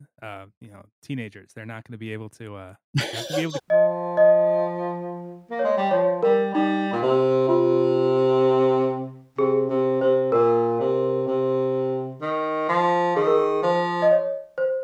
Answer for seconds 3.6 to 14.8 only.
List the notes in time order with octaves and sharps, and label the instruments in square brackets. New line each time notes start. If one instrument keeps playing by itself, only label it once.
[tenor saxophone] F3 [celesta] D#5
[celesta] D#5
[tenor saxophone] A#3
[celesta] C#5
[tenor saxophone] G#3
G3
[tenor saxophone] F3 [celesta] C#5
[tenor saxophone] G3 [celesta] A#4
[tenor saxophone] G3 [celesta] D#4
[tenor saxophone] A#2
C3
[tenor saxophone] C3 [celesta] F4
[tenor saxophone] C3 [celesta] G#4
[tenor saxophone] C3
[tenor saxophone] C3 [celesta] C5
[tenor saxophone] A#2 [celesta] A#4
[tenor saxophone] C3
C3
D#3
F3
[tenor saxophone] D#3 [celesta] G#4
[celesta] A#4
G#4
[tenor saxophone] F3 [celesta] C5
[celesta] D#5
C#5
C5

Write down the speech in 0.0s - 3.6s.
uh, you know, teenagers, they're not going to be able to uh, be able to